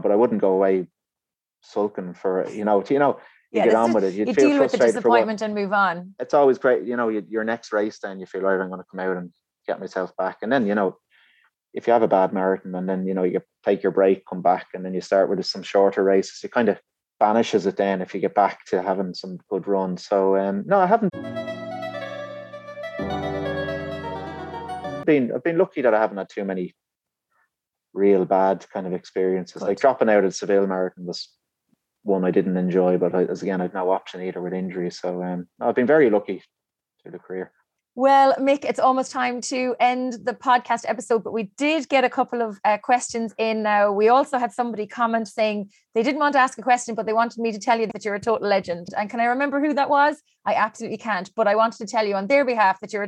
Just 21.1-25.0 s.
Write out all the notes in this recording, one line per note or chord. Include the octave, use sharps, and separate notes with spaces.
A#2 F#3 C#4 E4 C#5
E5
E5
E5
F#5
E5
D5
C#5
D5
D5
D5
E5
E2 D3 G3 D5
F#5
E5
D5
C#5
C#5
E5
C#5
E5
A#4
G4
E4
F#4
A#4
F#5
C#3 F#3 D5